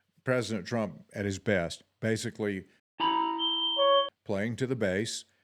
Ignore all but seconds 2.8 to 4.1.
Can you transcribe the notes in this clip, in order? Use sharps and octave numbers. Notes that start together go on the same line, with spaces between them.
E4 A#5 B5
G7
C#5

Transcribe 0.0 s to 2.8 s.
President Trump at his best, basically